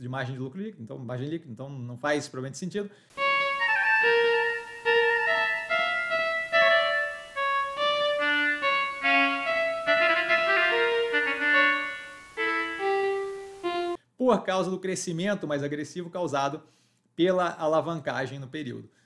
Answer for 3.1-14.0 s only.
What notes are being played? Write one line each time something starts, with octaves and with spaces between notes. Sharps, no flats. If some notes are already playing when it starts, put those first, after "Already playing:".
C#5
A#5
A5
G5
A5
A#4
A5
A#5
A#4 A5
A#5
A5
A#5
A5
E5 A#5
A5
E5 F5
E5
D5 E5
C#5
D5
C#5
D5
D4
C#5
C#4 F5
E5
D4 E5
F4
E4
F4
F4 E5
G4
F4
A#4
D4
C#4
D4
C#5
E4 A4
G4
F4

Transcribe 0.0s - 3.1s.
de margem de lucro líquido, então margem líquida, então não faz provavelmente sentido,